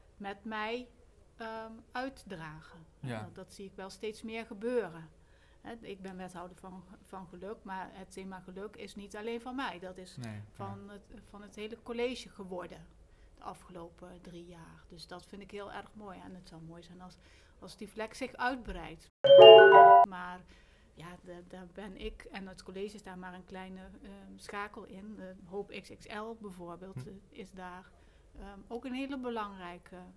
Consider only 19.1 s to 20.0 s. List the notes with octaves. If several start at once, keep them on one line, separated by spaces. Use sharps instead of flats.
C#5 G7
F#4 A4 E5 G#5 F7
G4 F#6
D5 F5 G5 B5